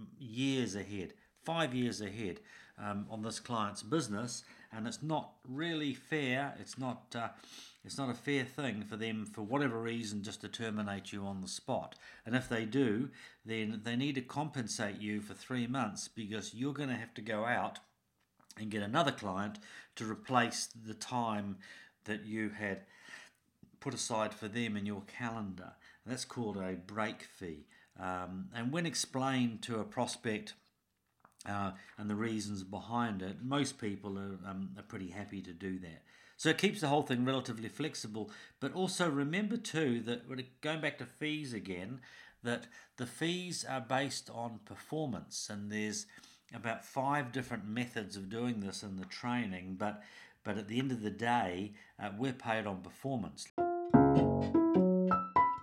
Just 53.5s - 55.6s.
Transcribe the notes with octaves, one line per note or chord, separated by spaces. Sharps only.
F4
C#2
F#1
E4
F#3
E6
B5